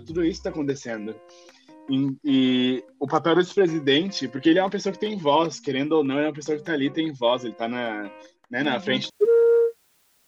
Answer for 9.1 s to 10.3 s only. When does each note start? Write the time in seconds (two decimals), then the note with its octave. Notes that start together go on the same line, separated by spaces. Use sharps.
9.21 G#4
9.26 A#4